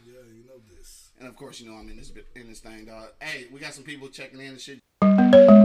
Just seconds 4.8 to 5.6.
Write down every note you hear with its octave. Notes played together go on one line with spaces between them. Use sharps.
G3
B3
C#5
G#3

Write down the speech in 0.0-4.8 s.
Yeah, you know this. And of course, you know I'm in this in this thing, dog. Hey, we got some people checking in and shit.